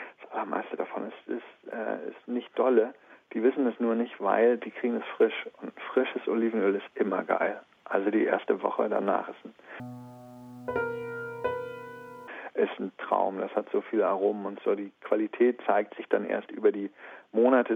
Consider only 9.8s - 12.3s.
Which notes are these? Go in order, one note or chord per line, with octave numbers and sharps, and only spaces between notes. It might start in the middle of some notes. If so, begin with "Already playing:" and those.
Already playing: B2
B4
A#4
B4